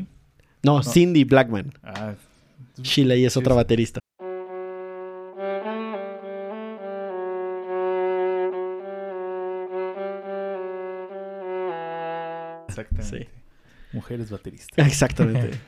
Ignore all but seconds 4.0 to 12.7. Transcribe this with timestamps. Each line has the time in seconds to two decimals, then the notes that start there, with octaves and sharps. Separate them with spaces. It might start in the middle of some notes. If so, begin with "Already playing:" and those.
4.21 F#3
4.50 F#3
5.36 G3
5.65 A3
5.94 G3
6.22 G3
6.51 A3
6.81 G3
7.10 F#3
7.67 F#3
8.53 F#3
8.83 G3
9.11 F#3
9.69 F#3
9.98 G3
10.26 G3
10.55 F#3
11.13 G3
11.42 F#3
11.70 E3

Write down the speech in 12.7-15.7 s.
Exactamente. Mujeres bateristas. Exactamente.